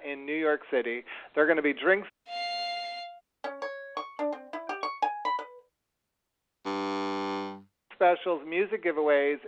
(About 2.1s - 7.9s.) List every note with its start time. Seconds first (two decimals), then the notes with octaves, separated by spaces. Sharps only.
2.29 F5 C7
3.44 C#4
3.62 C#5
3.97 C#6
4.19 D4
4.32 C4
4.53 E4
4.69 G4
4.83 C#6
5.02 G#5
5.25 B5
5.39 B4
6.65 G2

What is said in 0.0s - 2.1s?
in New York City. There are going to be drink